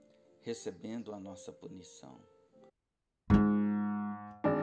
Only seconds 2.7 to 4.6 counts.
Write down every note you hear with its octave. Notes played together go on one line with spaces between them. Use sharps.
G#2 G#3 F4
G#1 D4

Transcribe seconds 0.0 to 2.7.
recebendo a nossa punição,